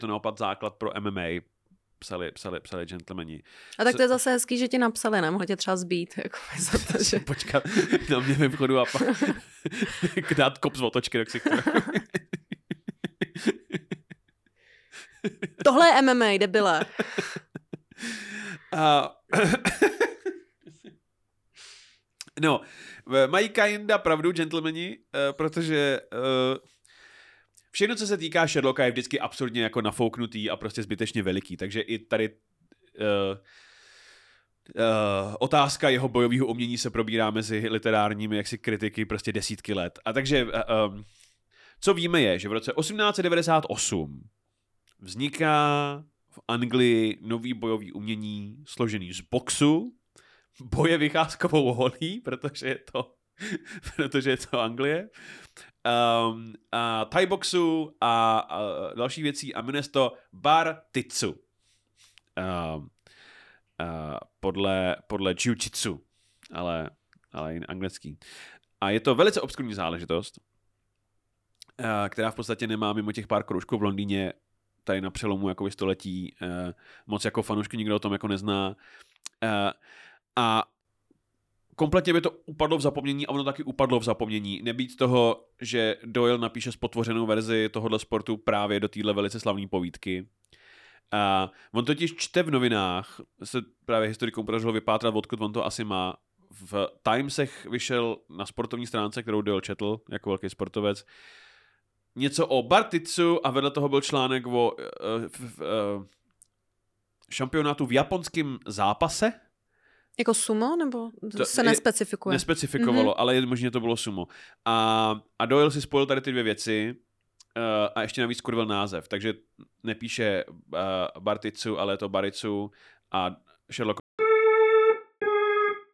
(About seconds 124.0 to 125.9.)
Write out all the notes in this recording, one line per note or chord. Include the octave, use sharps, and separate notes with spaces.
A4
G#4